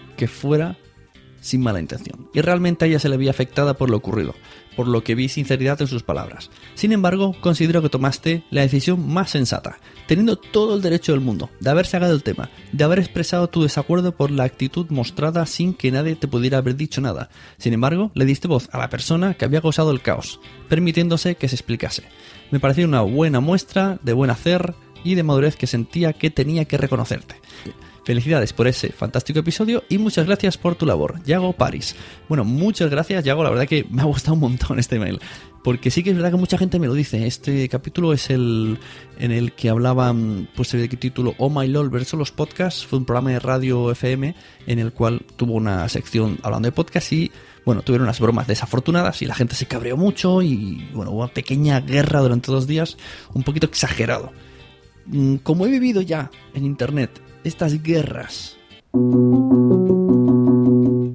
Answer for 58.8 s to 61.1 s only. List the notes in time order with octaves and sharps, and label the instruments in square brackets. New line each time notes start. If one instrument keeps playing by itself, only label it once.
[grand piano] B2
B2
C4
B2
F#3
F#3
B2
B2
B2
B2
B2